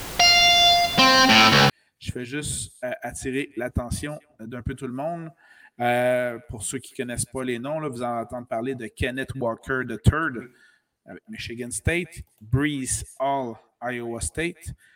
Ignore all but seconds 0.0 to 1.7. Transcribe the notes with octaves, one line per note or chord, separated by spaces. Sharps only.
F5
C4
A2
C#2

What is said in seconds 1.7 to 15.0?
Je fais juste euh, attirer l'attention d'un peu tout le monde. Euh, pour ceux qui ne connaissent pas les noms, là, vous en entendez parler de Kenneth Walker III avec Michigan State, Breeze Hall, Iowa State,